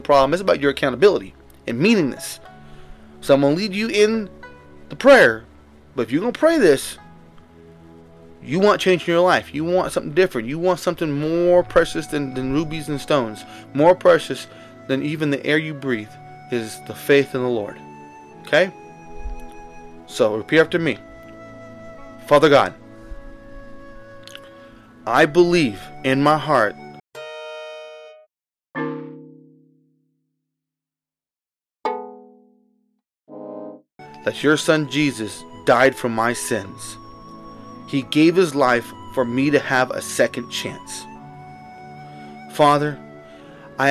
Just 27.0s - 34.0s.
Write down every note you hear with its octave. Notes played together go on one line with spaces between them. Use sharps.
A#4 D#5 F#5
D#3 C4 D4 E4 A#4 A5
G#3 B3 A4
D3 G#3 B3 C4 D4 D#4